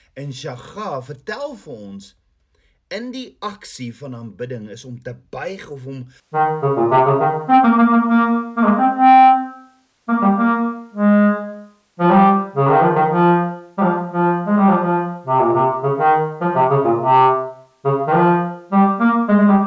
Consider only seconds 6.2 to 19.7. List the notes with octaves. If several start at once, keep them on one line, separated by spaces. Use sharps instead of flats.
D#3
C#3
A#2
C3
C#3
D#3
C4
A#3
A#3
A#3
A#3
A#3
G#3
C4
C4
A#3
G3
A#3
G#3
F3
G3
C#3
D#3
F3
D#3
F3
G3
F3
F3
G#3
G3
F3
F3
C3
A#2
C3
C#3
D#3
F3
C3
C#3
A#2
C3
C#3
D#3
F3
G3
A#3
G#3
G#3
G3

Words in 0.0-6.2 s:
in shaga vertel vir ons in die aksie van aanbidding is om te buig of om